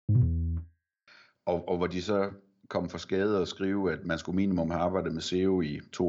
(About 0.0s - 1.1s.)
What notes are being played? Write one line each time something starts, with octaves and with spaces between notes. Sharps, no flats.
G#2
B2
E2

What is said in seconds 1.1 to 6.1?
og, og hvor de så kom for skade og skrive, at man skulle minimum have arbejdet med SEO i to